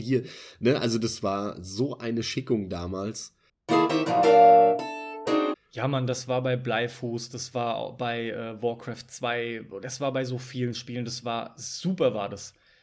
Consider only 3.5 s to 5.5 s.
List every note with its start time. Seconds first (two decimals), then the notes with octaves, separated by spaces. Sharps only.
3.69 D#3 A#3 E4 F#4 G#4 A4
3.89 D#3 D#4 G4 C5 E5
4.06 G2 A#2 F3 F#3 D#4
4.23 A#2 F#3 D4 A#4 E5 F5
4.79 A4
5.27 C4 D4 D#4 F#4 G#4 C5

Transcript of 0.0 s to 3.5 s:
hier, ne, also das war so eine Schickung damals.